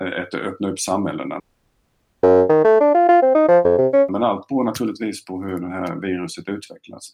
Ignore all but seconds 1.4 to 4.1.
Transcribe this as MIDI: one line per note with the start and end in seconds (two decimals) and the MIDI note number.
2.23 2.42 42
2.49 2.63 51
2.64 2.77 57
2.80 2.91 62
2.94 3.07 65
3.08 3.18 65
3.22 3.34 60
3.35 3.43 63
3.48 3.59 53
3.64 3.76 41
3.78 3.87 48
3.93 4.02 61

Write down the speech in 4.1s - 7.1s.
Men allt beror naturligtvis på hur det här viruset utvecklas.